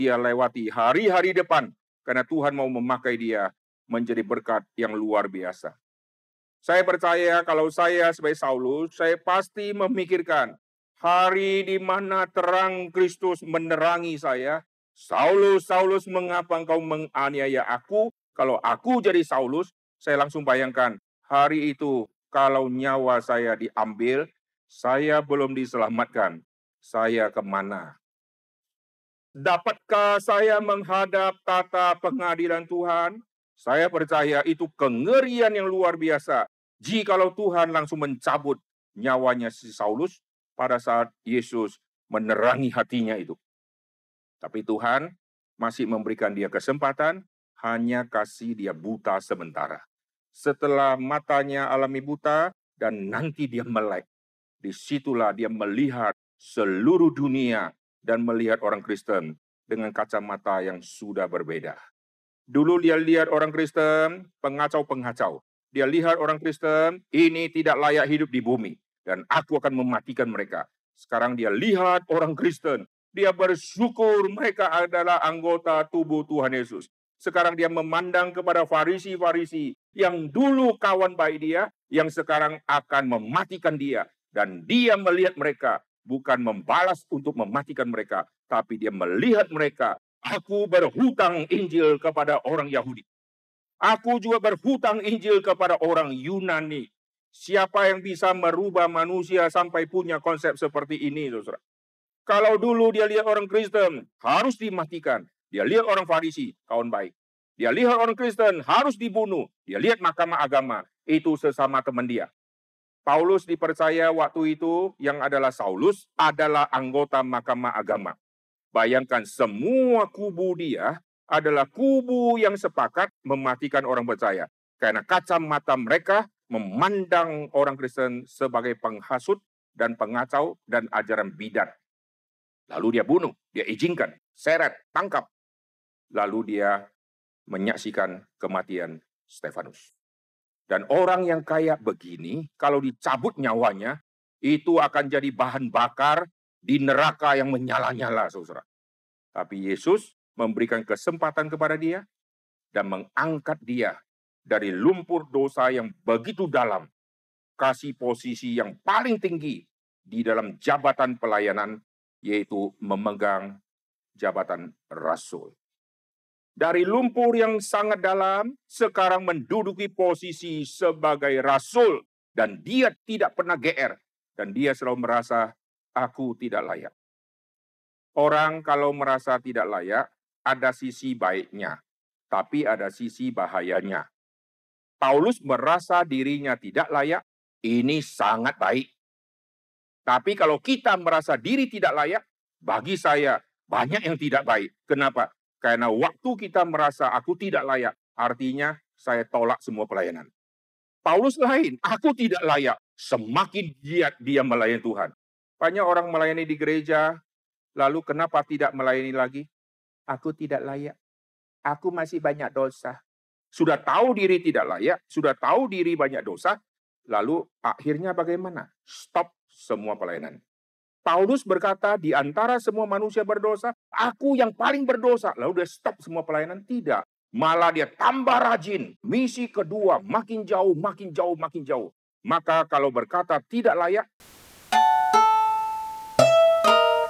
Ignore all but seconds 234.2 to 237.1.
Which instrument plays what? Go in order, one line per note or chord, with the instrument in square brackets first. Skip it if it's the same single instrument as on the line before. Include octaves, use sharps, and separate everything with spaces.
[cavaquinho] F#5 A5
A4
[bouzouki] E5
[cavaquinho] A#4 D#5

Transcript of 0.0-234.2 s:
dia lewati hari-hari depan karena Tuhan mau memakai dia menjadi berkat yang luar biasa. Saya percaya kalau saya sebagai Saulus, saya pasti memikirkan hari di mana terang Kristus menerangi saya. Saulus, Saulus, mengapa engkau menganiaya aku? Kalau aku jadi Saulus, saya langsung bayangkan hari itu kalau nyawa saya diambil, saya belum diselamatkan. Saya ke mana? Dapatkah saya menghadap tata pengadilan Tuhan? Saya percaya itu kengerian yang luar biasa. Jikalau Tuhan langsung mencabut nyawanya si Saulus pada saat Yesus menerangi hatinya itu. Tapi Tuhan masih memberikan dia kesempatan, hanya kasih dia buta sementara. Setelah matanya alami buta dan nanti dia melek. Di situlah dia melihat seluruh dunia dan melihat orang Kristen dengan kacamata yang sudah berbeda. Dulu dia lihat orang Kristen pengacau-pengacau. Dia lihat orang Kristen, ini tidak layak hidup di bumi. Dan aku akan mematikan mereka. Sekarang dia lihat orang Kristen. Dia bersyukur mereka adalah anggota tubuh Tuhan Yesus. Sekarang dia memandang kepada farisi-farisi yang dulu kawan baik dia, yang sekarang akan mematikan dia. Dan dia melihat mereka, bukan membalas untuk mematikan mereka, tapi dia melihat mereka. Aku berhutang Injil kepada orang Yahudi. Aku juga berhutang Injil kepada orang Yunani. Siapa yang bisa merubah manusia sampai punya konsep seperti ini, saudara? Kalau dulu dia lihat orang Kristen, harus dimatikan. Dia lihat orang Farisi, kawan baik. Dia lihat orang Kristen, harus dibunuh. Dia lihat mahkamah agama, itu sesama teman dia. Paulus dipercaya waktu itu yang adalah Saulus adalah anggota mahkamah agama. Bayangkan semua kubu dia adalah kubu yang sepakat mematikan orang percaya. Karena kacamata mereka memandang orang Kristen sebagai penghasut dan pengacau dan ajaran bidat. Lalu dia bunuh, dia izinkan, seret, tangkap. Lalu dia menyaksikan kematian Stefanus. Dan orang yang kayak begini, kalau dicabut nyawanya, itu akan jadi bahan bakar di neraka yang menyala-nyala, saudara. Tapi Yesus memberikan kesempatan kepada dia dan mengangkat dia dari lumpur dosa yang begitu dalam, kasih posisi yang paling tinggi di dalam jabatan pelayanan, yaitu memegang jabatan rasul. Dari lumpur yang sangat dalam, sekarang menduduki posisi sebagai rasul, dan dia tidak pernah GR, dan dia selalu merasa, aku tidak layak. Orang kalau merasa tidak layak, ada sisi baiknya, tapi ada sisi bahayanya. Paulus merasa dirinya tidak layak, ini sangat baik. Tapi kalau kita merasa diri tidak layak, bagi saya banyak yang tidak baik. Kenapa? Karena waktu kita merasa aku tidak layak, artinya saya tolak semua pelayanan. Paulus lain, aku tidak layak. Semakin giat dia melayani Tuhan. Banyak orang melayani di gereja, lalu kenapa tidak melayani lagi? Aku tidak layak. Aku masih banyak dosa. Sudah tahu diri tidak layak, sudah tahu diri banyak dosa, lalu akhirnya bagaimana? Stop semua pelayanan. Paulus berkata, di antara semua manusia berdosa, aku yang paling berdosa. Lalu dia stop semua pelayanan? Tidak. Malah dia tambah rajin. Misi kedua, makin jauh, makin jauh, makin jauh. Maka kalau berkata tidak layak,